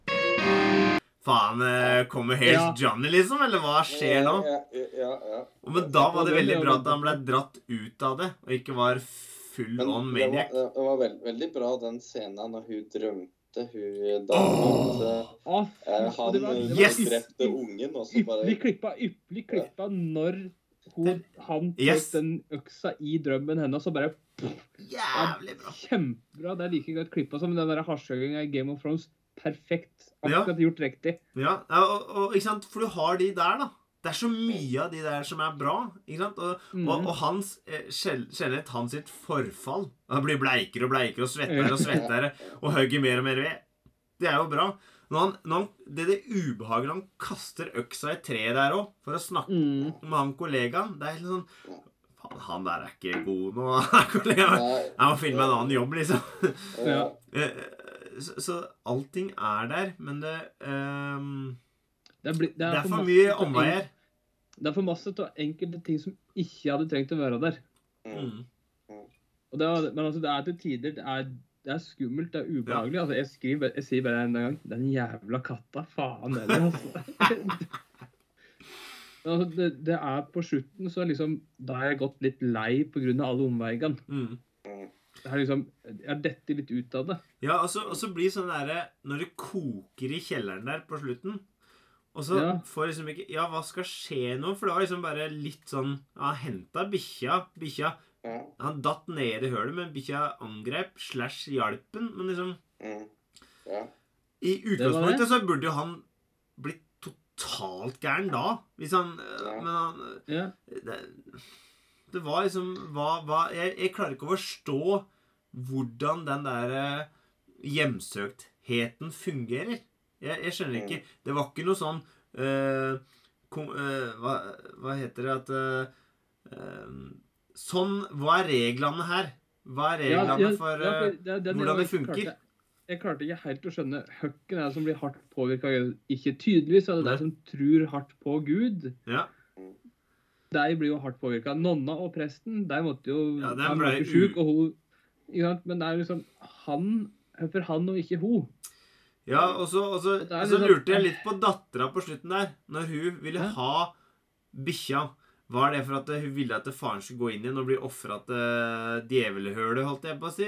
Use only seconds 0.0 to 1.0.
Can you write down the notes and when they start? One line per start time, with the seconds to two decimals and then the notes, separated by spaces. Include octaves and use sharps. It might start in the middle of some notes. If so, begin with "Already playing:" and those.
0.09 B4 C#5
0.23 F4
0.38 G3 D#4 F4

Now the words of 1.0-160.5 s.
Faen, eh, kommer helt Ja. Johnny, liksom? Eller hva skjer nå? Ja, ja, ja, ja. Men da var det veldig bra at han ble dratt ut av det, og ikke var full Men on det var, det var veld, veldig bra den scenen når hun drømte hun at eh, og han det var- det var Yes! drepte ungen, og så bare Ypperlig klippa, ypperlig klippa når hun, han tok Yes. den øksa i drømmen hennes, og bare Jævlig bra. Kjempebra. Det er like godt klippa som den hasjhøginga i Game of Thrones. Perfekt. Ja. Gjort riktig. Ja, og, og, ikke sant? For du har de der, da. Det er så mye av de der som er bra. ikke sant? Og, mm. og, og hans eh, sjel- hans sitt forfall Han blir bleikere og bleikere og svettere og svettere og hugger mer og mer ved. Det er jo bra. Når han, når han, det er det ubehaget når han kaster øksa i treet der òg, for å snakke Mm. med han kollegaen Det er helt sånn Faen, han der er ikke god nå. kollegaen. Jeg må finne meg en annen jobb, liksom. Ja. Eh, Så, så allting er der, men det um, Det er, bli, det Det er, for, for mye omveier. Det er for masse av enkelte ting som ikke hadde trengt å være der. Mm. Og det er, men altså, det er til tider det er, det er skummelt, det er ubehagelig. Altså, jeg, skriver, jeg sier bare en gang Den jævla katta. Faen heller, altså. Altså, det, det er på slutten så liksom Da har jeg gått litt lei pga. alle omveiene. Mm. Det er liksom, Jeg detter litt ut av det. Ja, og så, og så blir sånn derre Når det koker i kjelleren der på slutten Og så Ja. får liksom ikke Ja, hva skal skje nå? For det var liksom bare litt sånn Ja, henta bikkja. Bikkja Ja. Han datt ned i hølet, men bikkja angrep slash hjalp den. Men liksom Mm. Ja. I utgangspunktet så burde jo han blitt totalt gæren da. Hvis han Ja. Men han Ja. det, det var liksom hva, hva jeg, jeg klarer ikke å forstå hvordan den der eh, hjemsøktheten fungerer. Jeg, jeg skjønner ikke Det var ikke noe sånn eh, kom, eh, hva, hva heter det at eh, Sånn Hva er reglene her? Hva er reglene ja, for ja, eh, for det- det- hvordan det funker? klarte- Jeg klarte ikke helt å skjønne Høkken er det som blir hardt påvirka. Ikke tydeligvis er det de som tror hardt på Gud. Ja. De blir jo hardt påvirka. Nonna og presten de måtte jo Ja, de ble sjuk, og hun? Men det er liksom han Hvorfor han og ikke hun? Ja, og så, og så, Det og så liksom- lurte jeg litt på dattera på slutten der. Når hun ville ha bikkja. Var det for at hun ville at faren skulle gå inn igjen og bli ofra til djevelhølet, holdt jeg på å si?